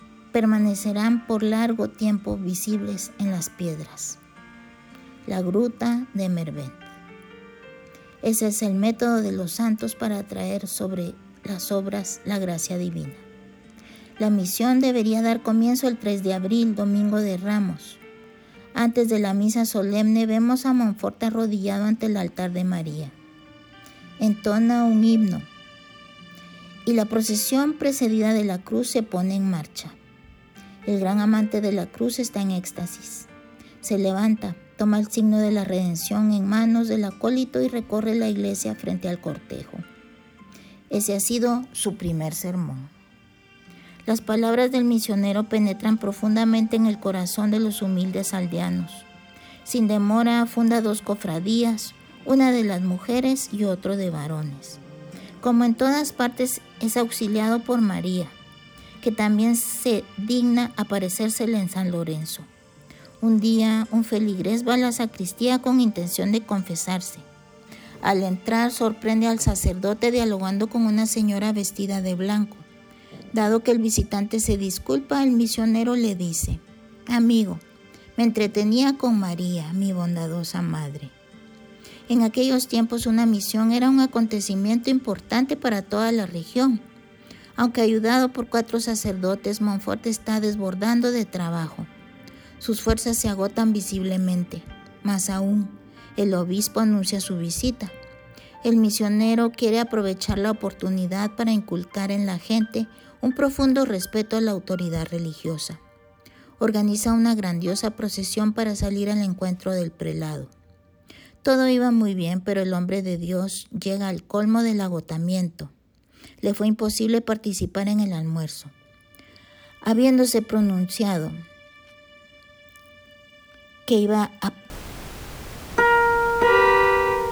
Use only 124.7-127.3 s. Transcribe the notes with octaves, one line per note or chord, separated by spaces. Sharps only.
A#4
G4 A#4 B4